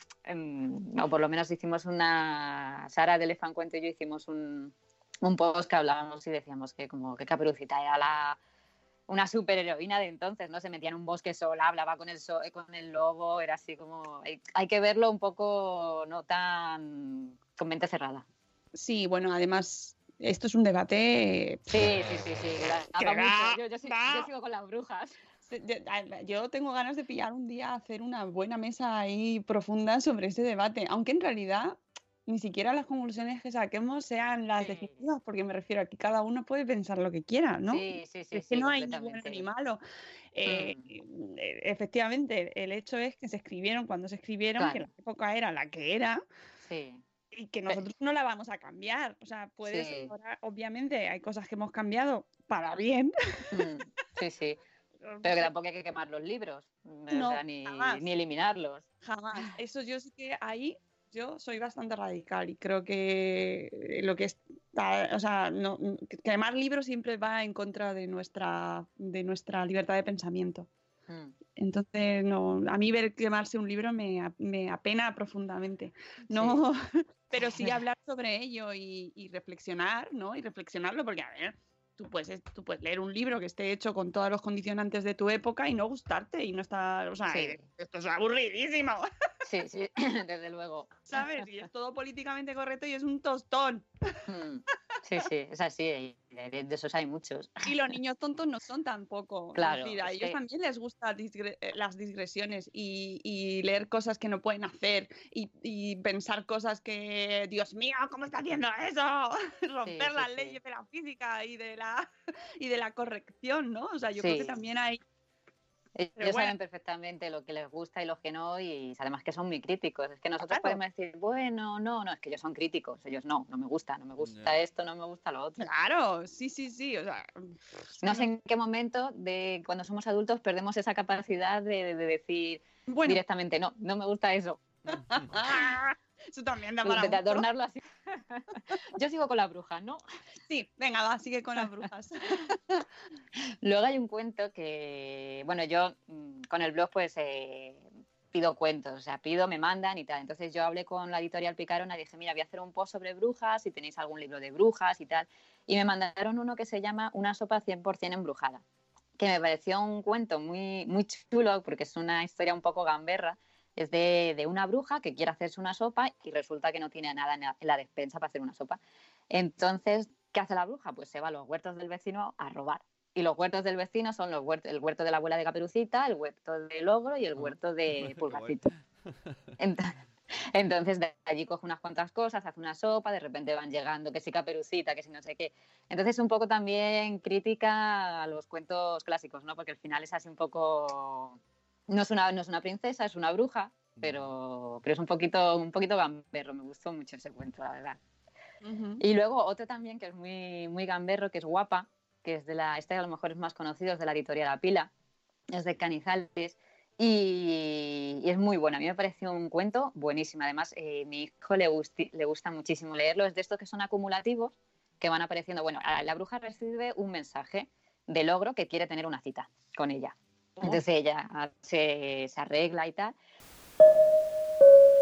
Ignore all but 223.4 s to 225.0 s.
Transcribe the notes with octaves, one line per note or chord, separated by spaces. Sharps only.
D#5
C#5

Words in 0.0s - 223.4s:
em, o por lo menos hicimos una. Sara de Elefant Cuento y yo hicimos un, un post que hablábamos y decíamos que como que Caperucita era la una superheroína de entonces, ¿no? Se metía en un bosque sola, hablaba con el, so- con el lobo, era así como... Hay, hay que verlo un poco no tan con mente cerrada. Sí, bueno, además, esto es un debate. Sí, sí, sí, sí. da-. Yo, sigo con las brujas. Yo tengo ganas de pillar un día, hacer una buena mesa ahí profunda sobre ese debate, aunque en realidad ni siquiera las conclusiones que saquemos sean las Sí. definitivas, porque me refiero a que cada uno puede pensar lo que quiera, ¿no? Sí, sí, sí. es sí, que no hay ni bueno ni malo. Eh, eh, Efectivamente, el hecho es que se escribieron cuando se escribieron, que la época era la que era Sí, y que nosotros no la vamos a cambiar. O sea, puedes Sí. ahora, obviamente, hay cosas que hemos cambiado para bien. Mm, sí, sí. Pero que tampoco hay que quemar los libros, o No, sea, ni, ni eliminarlos. Jamás. Eso yo sí que ahí yo soy bastante radical y creo que lo que está, o sea, no, quemar libros siempre va en contra de nuestra, de nuestra libertad de pensamiento. Mm. Entonces, no, a mí ver quemarse un libro me, me apena profundamente. No, pero sí hablar sobre ello y, y reflexionar, ¿no? Y reflexionarlo, porque a ver, tú puedes, tú puedes leer un libro que esté hecho con todos los condicionantes de tu época y no gustarte y no estar, o sea, Sí. esto es aburridísimo. Sí, sí, desde luego. ¿sabes? Y es todo políticamente correcto y es un tostón. Mm, Sí, sí, es así. De, de esos hay muchos. Y los niños tontos no son tampoco. Claro, Es decir, a ellos que- también les gustan disgre- eh, las digresiones y, y leer cosas que no pueden hacer y, y pensar cosas que, Dios mío, ¿cómo está haciendo eso? Romper sí, las sí. leyes de la física y de la, y de la corrección, ¿no? O sea, yo creo que también hay Ellos saben perfectamente lo que les gusta y lo que no, y además que son muy críticos. Es que nosotros podemos decir, bueno, no, no, es que ellos son críticos. Ellos no, no me gusta, no me gusta esto, no me gusta lo otro. Claro, sí, sí, sí. O sea, no sé en qué momento de cuando somos adultos perdemos esa capacidad de, decir directamente, no, no me gusta eso. Eso también da para De adornarlo así. Yo sigo con las brujas, ¿no? Sí, venga, va, sigue con las brujas. Luego hay un cuento que, bueno, yo mm, con el blog pues eh, pido cuentos, o sea, pido, me mandan y tal. Entonces yo hablé con la editorial Picarona y dije, mira, voy a hacer un post sobre brujas, si tenéis algún libro de brujas y tal. Y me mandaron uno que se llama Una sopa 100% embrujada, que me pareció un cuento muy, muy chulo porque es una historia un poco gamberra es de, una bruja que quiere hacerse una sopa y resulta que no tiene nada en la, despensa para hacer una sopa. Entonces, ¿qué hace la bruja? Pues se va a los huertos del vecino a robar. Y los huertos del vecino son los huertos, el huerto de la abuela de Caperucita, el huerto del ogro y el huerto de Pulgarcito. Entonces, de allí coge unas cuantas cosas, hace una sopa, de repente van llegando, que si caperucita, que si no sé qué. Entonces, un poco también crítica a los cuentos clásicos, ¿no? Porque al final es así un poco no es una, no es una princesa, es una bruja, pero, pero es un poquito, un poquito gamberro. Me gustó mucho ese cuento, la verdad. Y luego otro también que es muy, muy gamberro, que es Guapa, que es de la, este a lo mejor es más conocido, es de la editorial La Pila, es de Canizales. Y, es muy bueno. A mí me pareció un cuento buenísimo. Además, eh, mi hijo le, le gusta muchísimo leerlo. Es de estos que son acumulativos, que van apareciendo. Bueno, la bruja recibe un mensaje de logro que quiere tener una cita con ella. Entonces ella se, arregla y tal